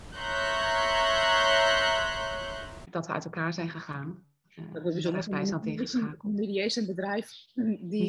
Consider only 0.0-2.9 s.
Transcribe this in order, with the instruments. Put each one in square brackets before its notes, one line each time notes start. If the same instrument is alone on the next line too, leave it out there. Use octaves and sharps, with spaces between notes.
[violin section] C#5 E5 A#5 C6 F#6 G6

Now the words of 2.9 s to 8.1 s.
dat we uit elkaar zijn gegaan. Uh, Dat is ook bijstand ingeschakeld. Een mediation bedrijf die